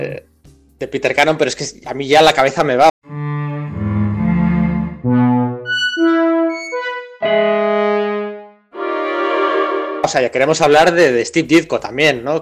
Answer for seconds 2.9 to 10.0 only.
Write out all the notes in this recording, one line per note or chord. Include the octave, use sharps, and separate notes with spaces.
D3
E2 G#2
D2 F3
B2
F#6
E4
C#7
B4
G#3 G#4 D#5 E5
D#4 F4 G4 A#4 C#5 D5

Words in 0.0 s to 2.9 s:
Eh, de Peter Cannon, pero es que a mí ya la cabeza me va.